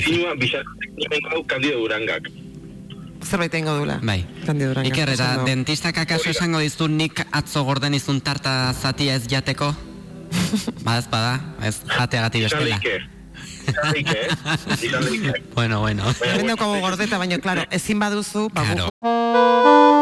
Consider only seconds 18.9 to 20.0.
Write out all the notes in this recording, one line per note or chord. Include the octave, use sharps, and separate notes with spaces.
A#3
B4
D4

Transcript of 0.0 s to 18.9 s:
Zinua bixar dau Kandido Durangak. Zerbait egingo dula. Bai. Iker, eta dentistak akaso esango dizu nik atzo gorden izun tarta zatia ez jateko? ba ez bada, ez jateagatik bestela. Izan eh? Izan. Bueno, bueno. Bueno, daukagu gordeta, baina, claro, ezin baduzu, ba, Claro.